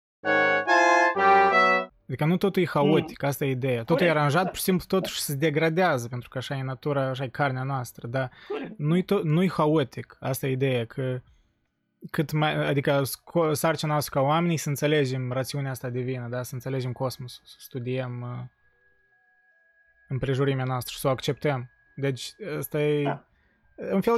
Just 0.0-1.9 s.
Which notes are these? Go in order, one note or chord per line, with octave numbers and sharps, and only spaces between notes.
G#2 D#3 C#4 C#5 F#5
E4 F4 C5 G#5 A5
F#2 G3 G4
F#3 B3 E5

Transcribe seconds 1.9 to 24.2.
Adică nu totul e haotic, mm. asta e ideea. Totul Corect, e aranjat, da. pur și simplu totuși se degradează, pentru că așa e natura, așa e carnea noastră, dar nu-i, to- nu-i haotic, asta e ideea, că cât mai, adică sarcina noastră ca oamenii să înțelegem rațiunea asta divină, da? să înțelegem cosmos, să studiem uh, împrejurimea noastră și să o acceptăm. Deci ăsta e da. Un fel